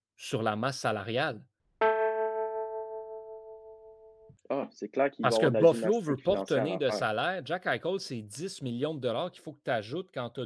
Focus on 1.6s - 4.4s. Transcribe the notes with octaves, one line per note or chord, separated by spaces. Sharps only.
A4 E5 A5 G6